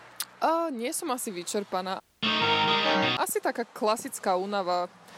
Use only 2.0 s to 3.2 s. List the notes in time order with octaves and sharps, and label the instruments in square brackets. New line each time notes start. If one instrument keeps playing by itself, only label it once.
[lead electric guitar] A3 D#4
[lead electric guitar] G#2 D#3 [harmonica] A#4
[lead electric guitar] G3 G#3
[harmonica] D#3 C#4 D#4
[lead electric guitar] B2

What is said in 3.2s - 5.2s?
Asi taká klasická únava